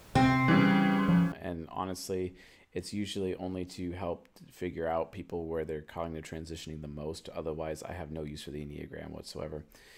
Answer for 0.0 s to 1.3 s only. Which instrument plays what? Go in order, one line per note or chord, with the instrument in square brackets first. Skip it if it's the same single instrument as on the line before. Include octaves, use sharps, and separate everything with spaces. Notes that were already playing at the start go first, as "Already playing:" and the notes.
[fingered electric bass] C3 [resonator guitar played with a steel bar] C4
[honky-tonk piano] C#3 E3 [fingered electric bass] G3
[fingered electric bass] F3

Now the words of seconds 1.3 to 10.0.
And honestly, it's usually only to help figure out people where they're cognitive transitioning the most. Otherwise, I have no use for the Enneagram whatsoever.